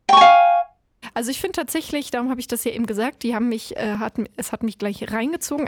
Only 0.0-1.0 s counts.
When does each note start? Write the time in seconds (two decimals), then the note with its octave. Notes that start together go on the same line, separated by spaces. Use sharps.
0.09 G5
0.13 C#6
0.17 G#5
0.21 F5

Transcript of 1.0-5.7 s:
Also ich finde tatsächlich, darum habe ich das ja eben gesagt, die haben mich, äh, hat, es hat mich gleich reingezogen.